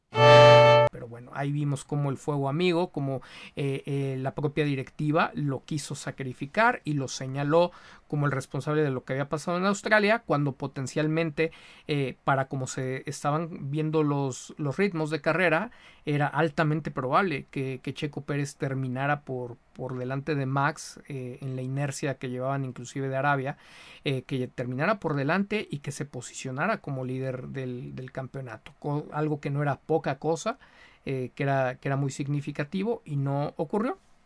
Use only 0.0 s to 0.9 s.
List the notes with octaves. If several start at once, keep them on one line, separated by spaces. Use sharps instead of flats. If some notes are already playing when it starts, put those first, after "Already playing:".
B2 A4 D5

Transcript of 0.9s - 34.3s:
Pero bueno, ahí vimos como el fuego amigo, como eh, eh, la propia directiva lo quiso sacrificar y lo señaló como el responsable de lo que había pasado en Australia, cuando potencialmente, eh, para como se estaban viendo los, los ritmos de carrera, era altamente probable que, Checo Pérez terminara por, por delante de Max eh, en la inercia que llevaban inclusive de Arabia, eh, que terminara por delante y que se posicionara como líder del, del campeonato, algo que no era poca cosa, que, era, que era muy significativo y no ocurrió.